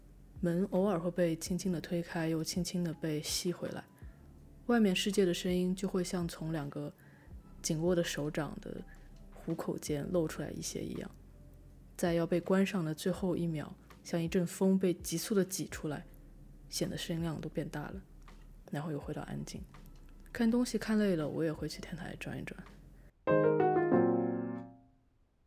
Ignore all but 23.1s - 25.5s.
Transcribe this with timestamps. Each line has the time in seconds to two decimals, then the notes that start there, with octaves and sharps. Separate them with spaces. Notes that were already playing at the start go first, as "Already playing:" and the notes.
23.27 D#3 G#3 D#4 C5
23.44 A#4
23.60 F#4
23.76 F4
23.91 A#2 F#3 C4 F4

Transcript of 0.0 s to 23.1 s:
门偶尔会被轻轻地推开，又轻轻地被吸回来。外面世界的声音就会像从两个紧握的手掌的虎口间露出来一些一样，在要被关上的最后一秒，像一阵风被急速地挤出来，显得声音量都变大了，然后又回到安静。看东西看累了，我也会去天台转一转。